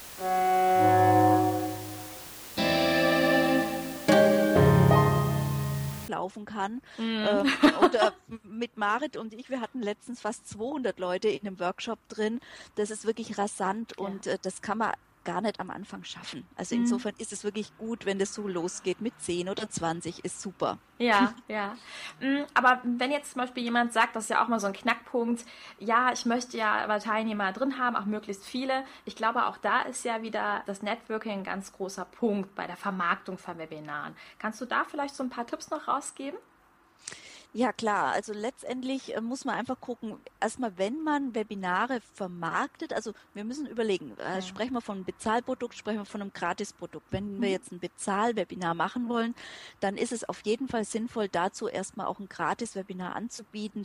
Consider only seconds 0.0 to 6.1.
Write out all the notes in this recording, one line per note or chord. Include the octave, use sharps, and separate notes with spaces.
F#3
G#2
E2 A3 C4 E4 D5 D#5
G#3 D#4 G4 C#5
E2 G#2 C#3 F3 D#4
D#5 A5 C6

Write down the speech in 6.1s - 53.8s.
laufen kann. Mhm. Ähm, oder mit Marit und ich, wir hatten letztens fast 200 Leute in einem Workshop drin. Das ist wirklich rasant ja. und äh, das kann man gar nicht am Anfang schaffen. Also mhm. insofern ist es wirklich gut, wenn das so losgeht mit 10 oder 20, ist super. Ja, ja. Mm, aber wenn jetzt zum Beispiel jemand sagt, das ist ja auch mal so ein Knackpunkt, ja, ich möchte ja aber Teilnehmer drin haben, auch möglichst viele. Ich glaube, auch da ist ja wieder das Networking ein ganz großer Punkt bei der Vermarktung von Webinaren. Kannst du da vielleicht so ein paar Tipps noch rausgeben? Ja klar, also letztendlich äh, muss man einfach gucken, erstmal wenn man Webinare vermarktet, also wir müssen überlegen, äh, ja. sprechen wir von einem Bezahlprodukt, sprechen wir von einem Gratisprodukt. Wenn mhm. wir jetzt ein Bezahlwebinar machen wollen, dann ist es auf jeden Fall sinnvoll, dazu erstmal auch ein Gratis-Webinar anzubieten.